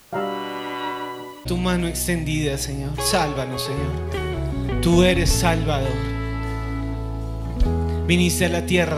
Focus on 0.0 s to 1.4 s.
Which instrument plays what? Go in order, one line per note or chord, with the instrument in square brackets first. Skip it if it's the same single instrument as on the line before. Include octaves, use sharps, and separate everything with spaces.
[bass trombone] B2 [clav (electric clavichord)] G3 [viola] D4 B5 [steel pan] F5 A#5 E6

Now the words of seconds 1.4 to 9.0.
tu mano extendida, Señor. Sálvanos, Señor. Tú eres Salvador. Viniste a la tierra